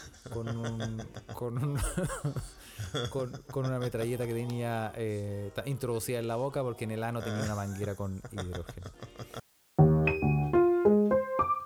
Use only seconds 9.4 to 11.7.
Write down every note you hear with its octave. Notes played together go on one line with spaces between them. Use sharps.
D#2
D#7
D2
F4
G#3
C5
D6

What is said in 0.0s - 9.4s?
con un, con, un- con, con una metralleta que tenía eh, introducida en la boca porque en el ano tenía una manguera con hidrógeno.